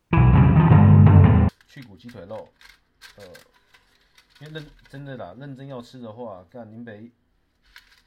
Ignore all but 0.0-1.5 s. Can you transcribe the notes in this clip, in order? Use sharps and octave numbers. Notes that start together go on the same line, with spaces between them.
B1 E3
F2 C#3 G3
D#3 F3
G2 D3 G#3 B3
F#2 D3 A3
E2 A2 G3 B3